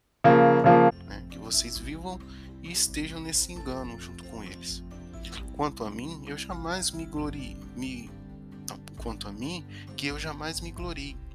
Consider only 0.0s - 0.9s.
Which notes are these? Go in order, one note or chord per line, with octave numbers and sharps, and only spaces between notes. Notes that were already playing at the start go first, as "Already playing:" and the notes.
C#3 F3 A#3
C#3 F3 A#3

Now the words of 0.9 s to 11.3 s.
né? que vocês vivam e estejam nesse engano junto com eles. Quanto a mim, eu jamais me glorie, me quanto a mim, que eu jamais me glorie,